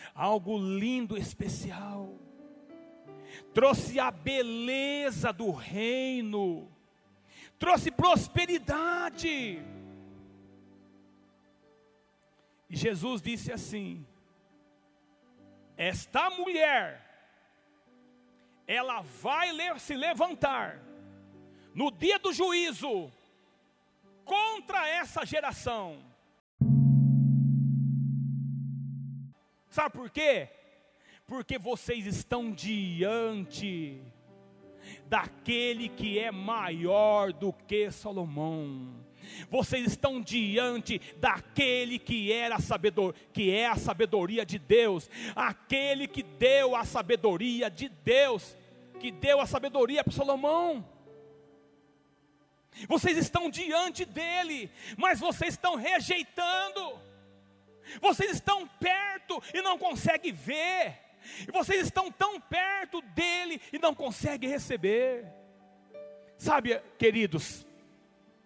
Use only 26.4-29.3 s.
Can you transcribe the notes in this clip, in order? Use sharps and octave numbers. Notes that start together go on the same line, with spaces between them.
C#3 G#3 A#3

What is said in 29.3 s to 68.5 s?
Sabe por quê? Porque vocês estão diante daquele que é maior do que Salomão. Vocês estão diante daquele que era sabedor, que é a sabedoria de Deus, aquele que deu a sabedoria de Deus, que deu a sabedoria para Salomão. Vocês estão diante dele, mas vocês estão rejeitando. Vocês estão perto e não conseguem ver. E vocês estão tão perto dele e não conseguem receber. Sabe, queridos,